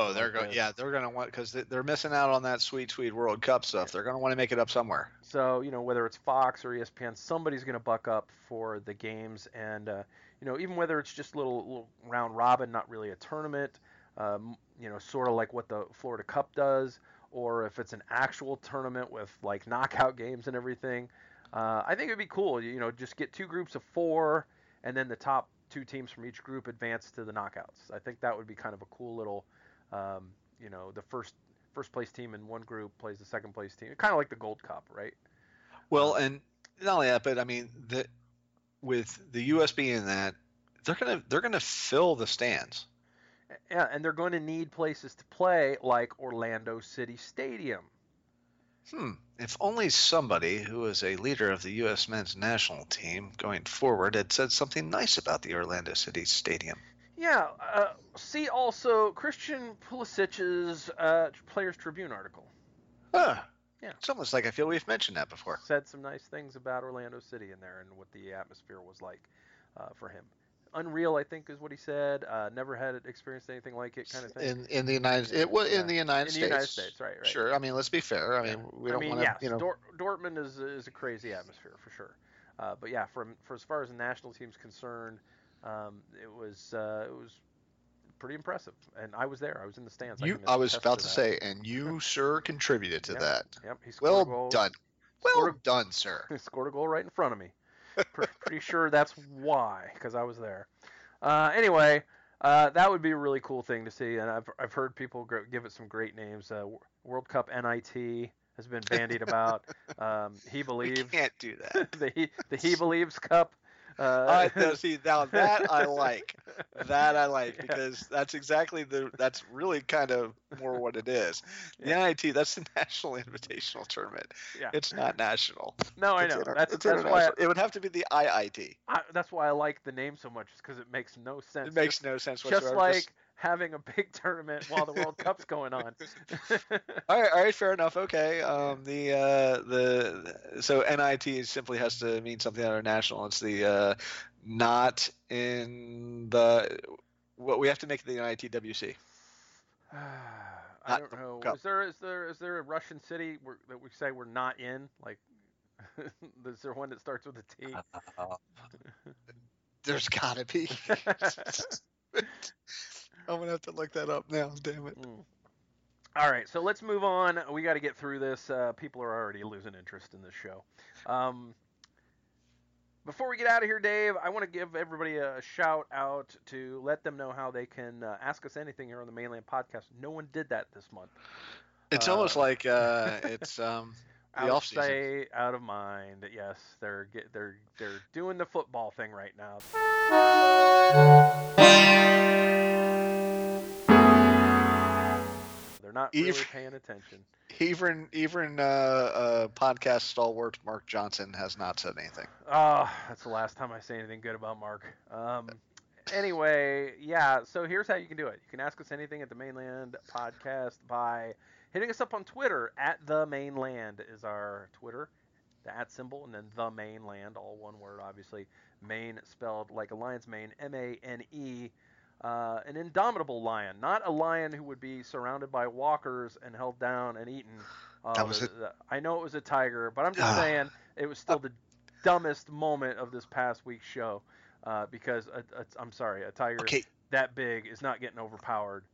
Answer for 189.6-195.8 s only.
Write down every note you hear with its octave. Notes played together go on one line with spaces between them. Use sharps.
A4
D#4 F#4
C#5
D3 F#5
G3 D#4 F4
F#2 A3 B3 G#4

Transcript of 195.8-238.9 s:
They're not really paying attention. Even even uh, uh, podcast stalwart Mark Johnson has not said anything. Oh, that's the last time I say anything good about Mark. Um, anyway, yeah. So here's how you can do it. You can ask us anything at the Mane Land Podcast by hitting us up on Twitter at the Mane Land is our Twitter, the at symbol, and then the Mane Land, all one word, obviously. Mane spelled like a lion's mane, M-A-N-E. Uh, an indomitable lion, not a lion who would be surrounded by walkers and held down and eaten. Uh, That was the- it. I know it was a tiger, but I'm just Ah. saying it was still the dumbest moment of this past week's show uh, because a, a, I'm sorry, a tiger Okay, that big is not getting overpowered